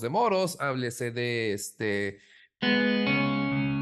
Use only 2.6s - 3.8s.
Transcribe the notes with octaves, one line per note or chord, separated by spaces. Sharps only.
G#3 B3
C#2 C#4
C#2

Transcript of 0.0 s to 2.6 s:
de moros, háblese de este,